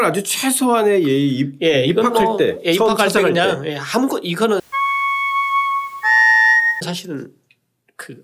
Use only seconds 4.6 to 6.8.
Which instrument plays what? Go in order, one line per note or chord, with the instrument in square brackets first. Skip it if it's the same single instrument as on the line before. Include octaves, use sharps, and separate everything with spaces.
[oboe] C#6
[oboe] A5 [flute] A#6